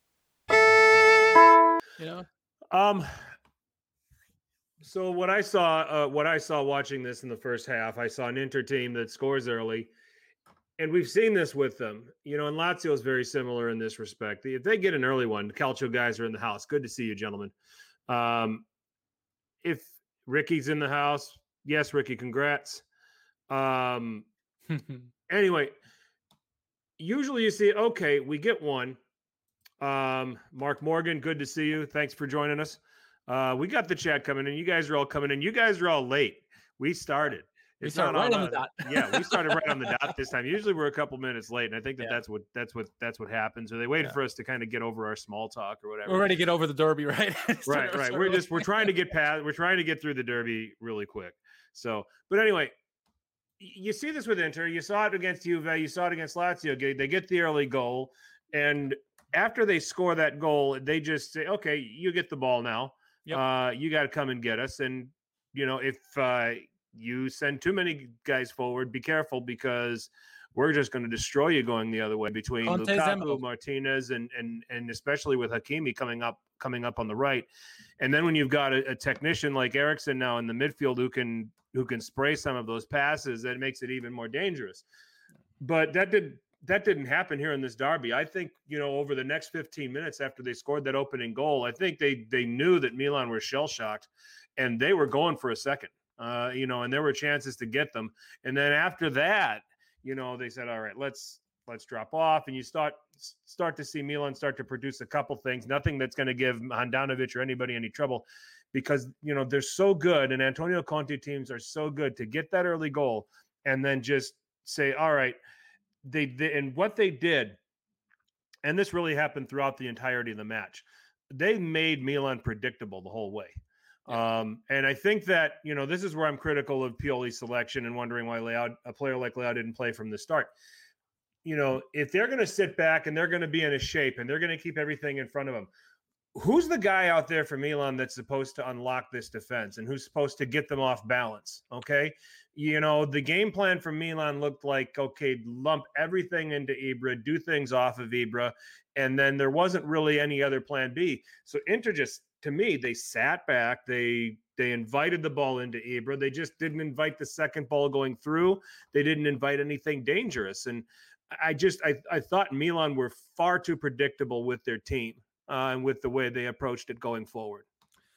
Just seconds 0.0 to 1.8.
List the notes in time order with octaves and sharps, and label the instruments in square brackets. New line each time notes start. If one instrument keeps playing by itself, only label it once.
[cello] A4 [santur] E5
[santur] E4